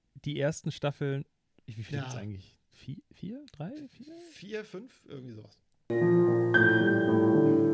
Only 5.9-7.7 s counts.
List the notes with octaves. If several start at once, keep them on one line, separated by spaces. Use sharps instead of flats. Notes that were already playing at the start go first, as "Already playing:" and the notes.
Already playing: A#2 A#6
F3
A#2
A2 G6
G3
A2
D3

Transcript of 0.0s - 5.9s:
die ersten Staffeln. Wie viele Ja. gibt es eigentlich? Vier, vier? Drei? Vier? Vier, fünf, irgendwie sowas.